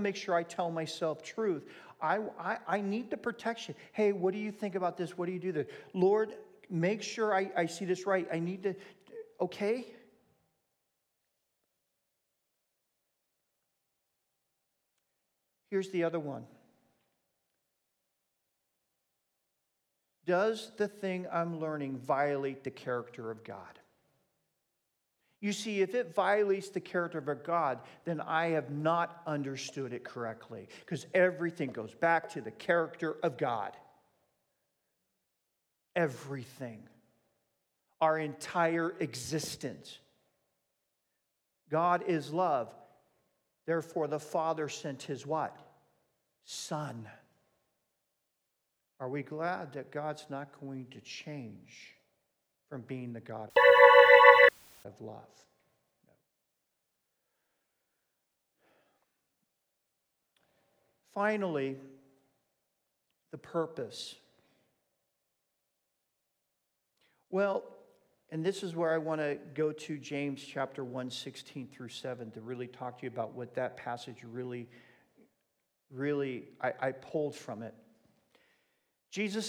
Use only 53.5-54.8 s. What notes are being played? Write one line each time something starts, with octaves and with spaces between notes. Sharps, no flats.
B4 C#5 A5 B5